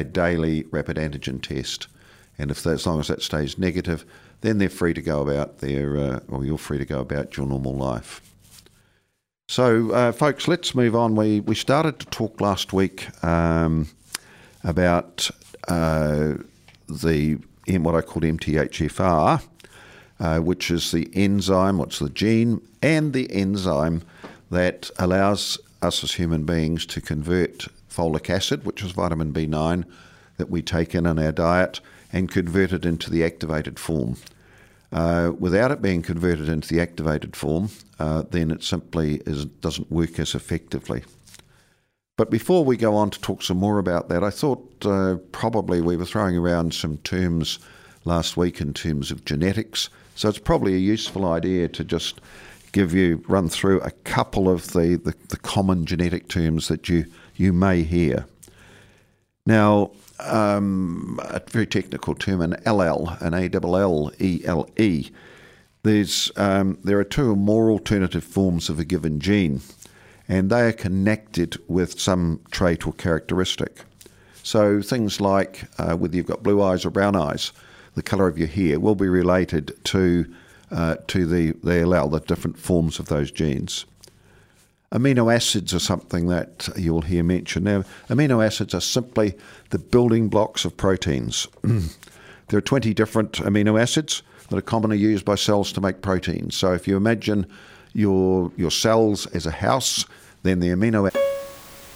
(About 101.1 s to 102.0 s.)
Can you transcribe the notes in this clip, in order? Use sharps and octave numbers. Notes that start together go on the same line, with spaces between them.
C#5